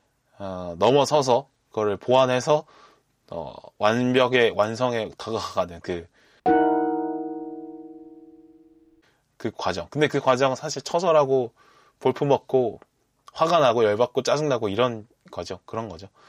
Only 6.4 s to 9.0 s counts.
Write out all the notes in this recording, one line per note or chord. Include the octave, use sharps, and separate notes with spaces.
D#4 E4 A#4 F#5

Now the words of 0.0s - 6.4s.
어, 넘어서서 그거를 보완해서 어, 완벽의 완성에 다가가는 그,